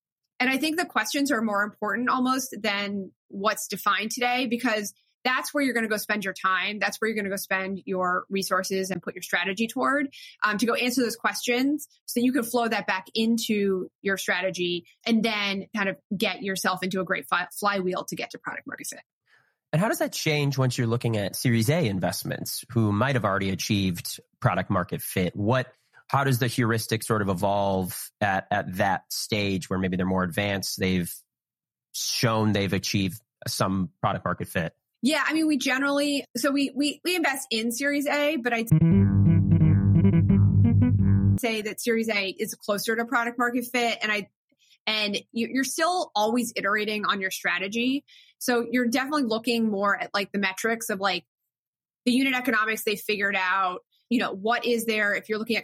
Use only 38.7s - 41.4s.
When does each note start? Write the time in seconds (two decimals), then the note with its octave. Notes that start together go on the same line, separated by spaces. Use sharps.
38.71 D#3
38.81 E3
38.91 G#1 G2 G3
39.26 E3
39.51 E3
39.60 G#1 G2 D#3
39.95 E3
40.04 G3
40.13 E3
40.29 G#1 G2 G3
40.64 A#3
40.82 B3
40.99 G#1 G2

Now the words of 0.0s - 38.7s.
And I think the questions are more important almost than what's defined today because that's where you're going to go spend your time. That's where you're going to go spend your resources and put your strategy toward um, to go answer those questions so you can flow that back into your strategy and then kind of get yourself into a great flywheel to get to product market fit. And how does that change once you're looking at Series A investments who might have already achieved product market fit? What how does the heuristic sort of evolve at at that stage where maybe they're more advanced, they've shown they've achieved some product market fit? Yeah, I mean, we generally so we we we invest in Series A, but I'd